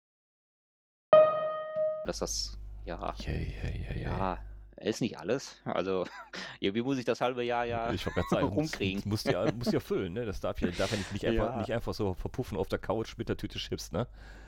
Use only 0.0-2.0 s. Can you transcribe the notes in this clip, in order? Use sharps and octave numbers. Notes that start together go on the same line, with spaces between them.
D#5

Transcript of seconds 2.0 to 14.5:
dass das, ja, ja, ja, ja, ja. Ja, ist nicht alles. Also, irgendwie muss ich das halbe Jahr ja ich sagen, muss, rumkriegen. muss ja, muss ja füllen, ne? Das darf ja, darf ja nicht, nicht, einfach, Ja. nicht einfach so verpuffen auf der Couch mit der Tüte Chips, ne?